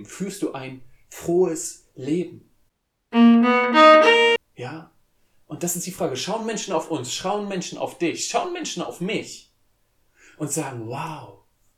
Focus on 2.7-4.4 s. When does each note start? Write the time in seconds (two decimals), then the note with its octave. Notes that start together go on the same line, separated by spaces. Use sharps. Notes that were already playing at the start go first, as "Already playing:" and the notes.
3.13 A#3
3.43 B3
3.73 D#4
4.02 A#4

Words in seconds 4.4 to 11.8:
ja? Und das ist die Frage, schauen Menschen auf uns, schauen Menschen auf dich, schauen Menschen auf mich und sagen, wow,